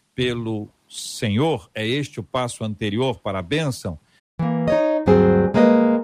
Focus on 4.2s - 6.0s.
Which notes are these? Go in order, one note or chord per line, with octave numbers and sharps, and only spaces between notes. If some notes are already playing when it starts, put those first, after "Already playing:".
E3 A#3
D#4 C#5 D#5
D2 G2 F#3 C4 G#4 C5
G#3 A#3 B4 D5 D#5